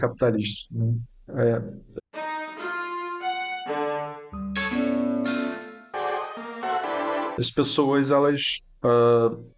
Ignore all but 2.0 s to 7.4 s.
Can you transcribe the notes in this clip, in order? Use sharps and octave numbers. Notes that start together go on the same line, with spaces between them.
D#4
F4
F#5
D3
D2 G3 D#6
A4 C#5
A2 B3 C#4 D5
A3 F4
F#4 G#4 A4 C5 D5 G5
D#5
A#3
F#4 A4 C5 E5 F#5
D4 E4 G4 A4 B4 C5